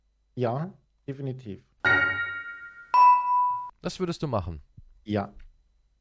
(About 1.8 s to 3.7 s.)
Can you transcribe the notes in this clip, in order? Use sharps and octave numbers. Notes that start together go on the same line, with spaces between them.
F6 A#6 C#7
B5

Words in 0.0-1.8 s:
Ja, definitiv.